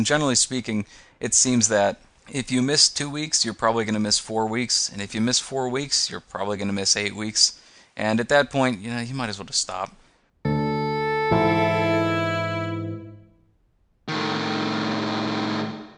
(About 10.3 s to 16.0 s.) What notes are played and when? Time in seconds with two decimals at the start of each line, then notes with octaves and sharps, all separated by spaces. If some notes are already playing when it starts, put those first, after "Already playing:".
10.45 D2 A4
11.31 G#2 E3 E4
14.08 A2 D#3